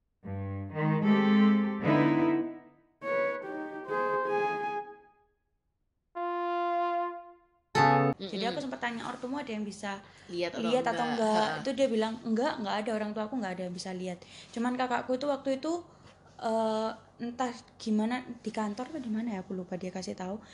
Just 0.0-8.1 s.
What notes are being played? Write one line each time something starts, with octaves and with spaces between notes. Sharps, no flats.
G2
D#3 G#3
G#3 A3 C4 G4 A4
D3 B3 D#4 E4
B4 C#5
D#4 G4
G#4 C5
G#4 G#5
F4
C#3 B3 A4 G#5